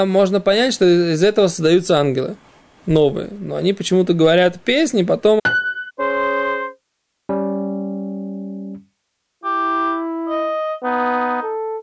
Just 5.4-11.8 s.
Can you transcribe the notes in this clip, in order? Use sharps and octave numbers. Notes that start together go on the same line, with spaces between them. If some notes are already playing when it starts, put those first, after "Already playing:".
F#6
C#4 G#4 C5 C6
G3 C#4
E4 G4
D#5
B3 D#4
A4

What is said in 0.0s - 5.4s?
можно понять, что из этого создаются ангелы новые, но они почему-то говорят песни, потом